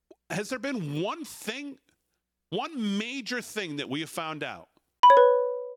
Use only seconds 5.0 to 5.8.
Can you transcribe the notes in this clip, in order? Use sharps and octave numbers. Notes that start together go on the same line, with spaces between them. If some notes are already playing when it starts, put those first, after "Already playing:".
B5
C#5
B4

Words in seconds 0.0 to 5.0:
has there been one thing, one major thing that we have found out,